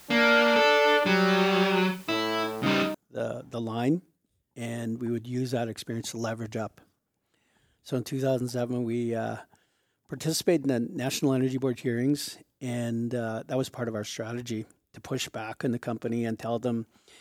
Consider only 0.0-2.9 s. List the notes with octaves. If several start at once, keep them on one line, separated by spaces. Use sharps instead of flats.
A#3 D4
A4
F#3 G3
A2 E4
C#3 G3 D#4